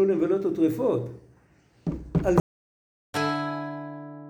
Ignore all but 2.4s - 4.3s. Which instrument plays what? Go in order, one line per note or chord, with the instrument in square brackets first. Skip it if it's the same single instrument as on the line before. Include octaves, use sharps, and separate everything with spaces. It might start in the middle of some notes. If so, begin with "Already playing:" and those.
[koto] D3 E4 G#5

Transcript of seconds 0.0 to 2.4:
נבלות וטרפות. על